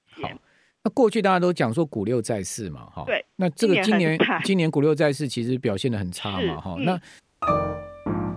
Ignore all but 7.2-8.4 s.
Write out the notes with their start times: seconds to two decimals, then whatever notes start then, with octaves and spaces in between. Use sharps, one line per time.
7.42 D#6
7.47 F1 F2 D#3 D5 D6
8.06 A#1 G#2 F3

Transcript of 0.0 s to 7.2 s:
间。那过去大家都讲说股六在四嘛，哈，对，那这个今年今年股六在四其实表现的很差嘛，哈，那